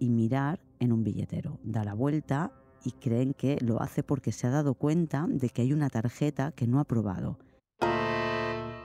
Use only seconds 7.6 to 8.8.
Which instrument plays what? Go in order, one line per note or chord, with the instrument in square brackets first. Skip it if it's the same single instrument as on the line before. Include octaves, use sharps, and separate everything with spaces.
[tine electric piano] D2 A#2 [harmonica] A3 [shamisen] F4 A#5 [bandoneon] C5 D#5 B5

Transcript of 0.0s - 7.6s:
y mirar en un billetero. Da la vuelta y creen que lo hace porque se ha dado cuenta de que hay una tarjeta que no ha probado.